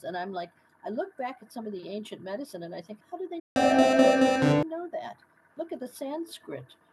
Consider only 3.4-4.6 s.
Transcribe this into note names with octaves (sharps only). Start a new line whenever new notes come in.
C4 D5 F#5
E5 G5
C4
C5 E5
C4 B4 D5
C4
D3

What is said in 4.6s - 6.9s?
know that? Look at the Sanskrit.